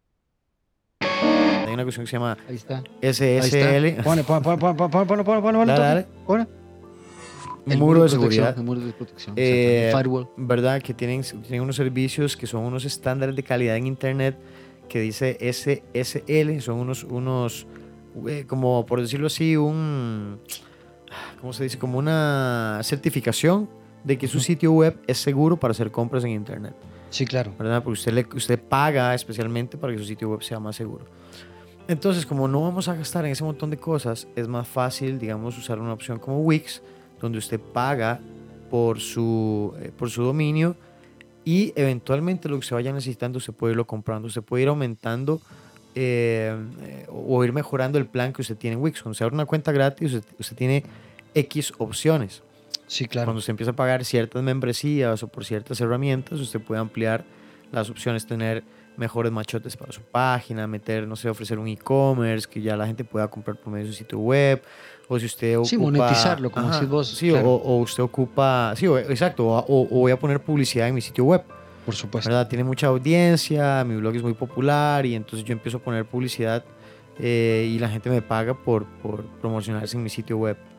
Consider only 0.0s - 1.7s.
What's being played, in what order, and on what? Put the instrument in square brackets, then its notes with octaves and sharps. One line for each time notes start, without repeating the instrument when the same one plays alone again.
[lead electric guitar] G2 C#5
[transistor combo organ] A#3 D4 D#4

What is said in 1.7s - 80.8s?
Hay una cuestión que se llama Ahí está. SSL. Pone, el muro, de, de seguridad. El muro de protección. Eh, firewall. ¿Verdad? Que tienen, tienen unos servicios que son unos estándares de calidad en Internet que dice SSL, son unos, unos eh, como por decirlo así, un, ¿cómo se dice? Como una certificación de que su sitio web es seguro para hacer compras en Internet, Sí, claro. ¿verdad? Porque usted, le, usted paga especialmente para que su sitio web sea más seguro. Entonces, como no vamos a gastar en ese montón de cosas, es más fácil, digamos, usar una opción como Wix, donde usted paga por su, eh, por su dominio y eventualmente lo que se vaya necesitando se puede irlo comprando, se puede ir aumentando eh, o ir mejorando el plan que usted tiene en Wix. Cuando se abre una cuenta gratis, usted, usted tiene X opciones. Sí, claro. Cuando usted empieza a pagar ciertas membresías o por ciertas herramientas, usted puede ampliar las opciones, tener mejores machotes para su página, meter, no sé, ofrecer un e-commerce que ya la gente pueda comprar por medio de su sitio web, o si usted ocupa... Sí, monetizarlo, como decís vos, Sí, claro. o, o usted ocupa... Sí, o- exacto, o, o voy a poner publicidad en mi sitio web, Por supuesto. ¿verdad? Tiene mucha audiencia, mi blog es muy popular y entonces yo empiezo a poner publicidad eh, y la gente me paga por, por promocionarse en mi sitio web.